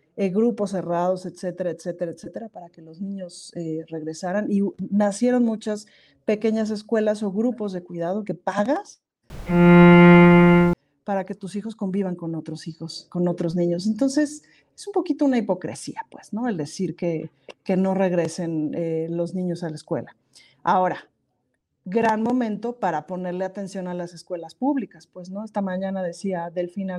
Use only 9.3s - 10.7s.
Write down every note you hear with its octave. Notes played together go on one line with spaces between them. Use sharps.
F3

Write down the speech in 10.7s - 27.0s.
para que tus hijos convivan con otros hijos, con otros niños. Entonces, es un poquito una hipocresía, pues, ¿no? El decir que, que no regresen eh, los niños a la escuela. Ahora, gran momento para ponerle atención a las escuelas públicas, pues, ¿no? Esta mañana decía Delfina